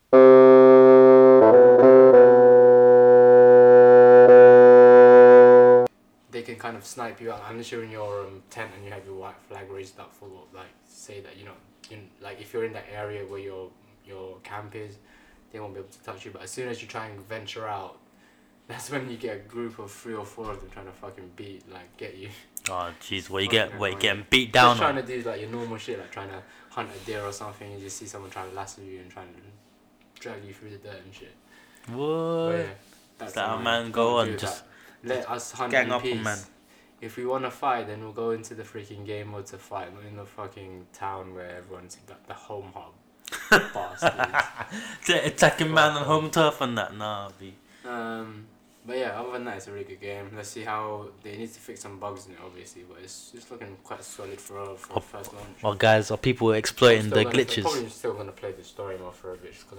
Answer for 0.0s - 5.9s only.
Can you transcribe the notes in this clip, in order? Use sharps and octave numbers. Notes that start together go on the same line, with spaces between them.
C3
A2
B2
B2
C3
B2
B2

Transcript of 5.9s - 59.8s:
they can kind of snipe you out unless you're in your um, tent and you have your white flag raised up for like say that you know in like if you're in that area where your your camp is they won't be able to touch you but as soon as you try and venture out that's when you get a group of three or four of them trying to fucking beat like get you Oh jeez, what you get? What you getting beat down? Just trying to do like your normal shit, like trying to hunt a deer or something, and you just see someone trying to lasso you and trying to drag you through the dirt and shit. What? yeah, that's that how man go on, just that. let us hunt gang in up peace. man. If we want to fight, then we'll go into the freaking game mode to fight, not in the fucking town where everyone's like the home hub. Bastards. Attacking man on home turf and that. Nah, B. Um, but yeah, other than that, it's a really good game. Let's see how they need to fix some bugs in it, obviously, but it's it's looking quite solid for a, for Oh, first launch. Well, guys, are people exploiting the gonna- I'm glitches? probably still gonna play the story mode for a bit because